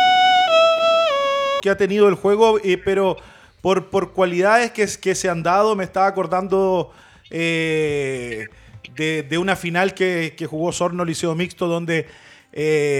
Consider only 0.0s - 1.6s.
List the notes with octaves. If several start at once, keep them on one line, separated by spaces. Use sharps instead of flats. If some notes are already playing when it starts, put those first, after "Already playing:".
Already playing: F#5
E5
E5
C#5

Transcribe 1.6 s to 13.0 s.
que ha tenido el juego, eh, pero por, por cualidades que, que se han dado, me estaba acordando eh, de, una final que, jugó Sorno Liceo Mixto, donde